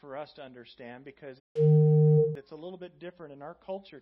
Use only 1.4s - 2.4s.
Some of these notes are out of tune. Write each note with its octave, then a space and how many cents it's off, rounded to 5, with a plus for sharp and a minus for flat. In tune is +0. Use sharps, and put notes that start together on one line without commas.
D#3 -35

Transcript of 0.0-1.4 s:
for us to understand because